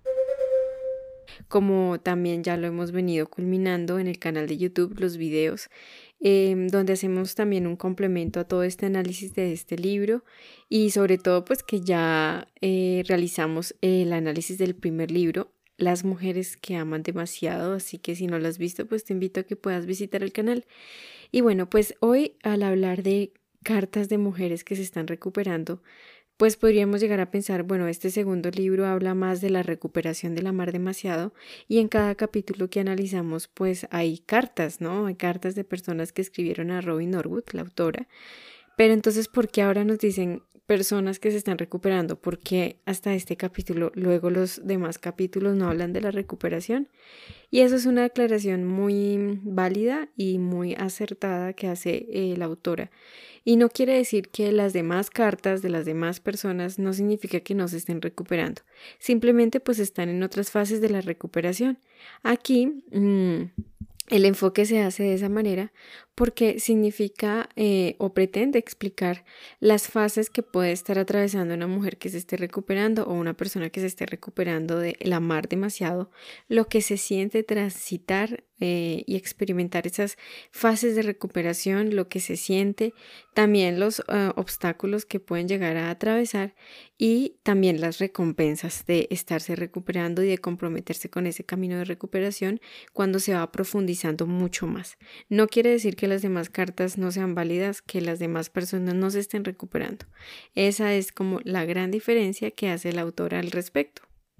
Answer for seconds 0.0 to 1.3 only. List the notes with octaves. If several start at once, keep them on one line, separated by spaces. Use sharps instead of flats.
C5
C5
C#5
C5
C5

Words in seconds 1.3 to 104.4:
como también ya lo hemos venido culminando en el canal de YouTube, los videos, em, donde hacemos también un complemento a todo este análisis de este libro y sobre todo pues que ya eh, realizamos el análisis del primer libro las mujeres que aman demasiado, así que si no lo has visto, pues te invito a que puedas visitar el canal. Y bueno, pues hoy al hablar de cartas de mujeres que se están recuperando, pues podríamos llegar a pensar, bueno, este segundo libro habla más de la recuperación del amar demasiado y en cada capítulo que analizamos pues hay cartas, ¿no? Hay cartas de personas que escribieron a Robin Norwood, la autora. Pero entonces, ¿por qué ahora nos dicen personas que se están recuperando? ¿Por qué hasta este capítulo, luego los demás capítulos no hablan de la recuperación? Y eso es una aclaración muy válida y muy acertada que hace eh, la autora. Y no quiere decir que las demás cartas de las demás personas no significa que no se estén recuperando. Simplemente pues están en otras fases de la recuperación. Aquí mm, el enfoque se hace de esa manera porque significa eh, o pretende explicar las fases que puede estar atravesando una mujer que se esté recuperando o una persona que se esté recuperando de amar demasiado, lo que se siente transitar eh, y experimentar esas fases de recuperación, lo que se siente, también los ah, obstáculos que pueden llegar a atravesar y también las recompensas de estarse recuperando y de comprometerse con ese camino de recuperación cuando se va profundizando mucho más. No quiere decir que las demás cartas no sean válidas, que las demás personas no se estén recuperando. Esa es como la gran diferencia que hace el autor al respecto.